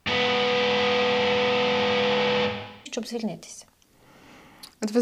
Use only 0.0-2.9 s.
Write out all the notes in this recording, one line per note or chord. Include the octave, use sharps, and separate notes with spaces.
G#2 B3